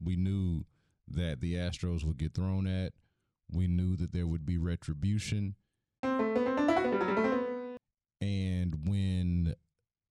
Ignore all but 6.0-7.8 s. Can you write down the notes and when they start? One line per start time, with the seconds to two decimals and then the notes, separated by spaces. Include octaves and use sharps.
6.03 C4
6.19 A3
6.36 B3
6.46 C4
6.57 D4
6.68 E4
6.76 F#4
6.84 B3
6.92 G3
7.01 F#3
7.08 G3
7.17 A3
7.24 C4
7.32 B3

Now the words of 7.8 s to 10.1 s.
And when